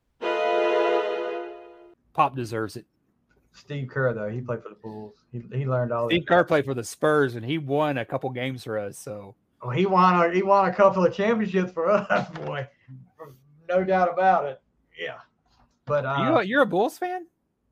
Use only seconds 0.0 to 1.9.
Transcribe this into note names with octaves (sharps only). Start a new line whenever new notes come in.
F4 G#4 A4 B4 D#5 F5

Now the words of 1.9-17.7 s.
Pop deserves it. Steve Kerr though, he played for the Bulls. He, he learned all. Steve Kerr played for the Spurs, and he won a couple games for us. So Oh, he won. A, he won a couple of championships for us, boy. No doubt about it. Yeah. But uh, you, you're a Bulls fan?